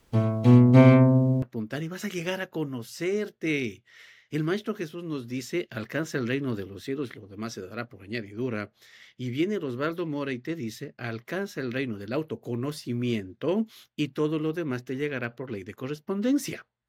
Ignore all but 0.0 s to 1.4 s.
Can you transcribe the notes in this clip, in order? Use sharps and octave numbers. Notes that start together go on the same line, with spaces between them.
A2
B2
C3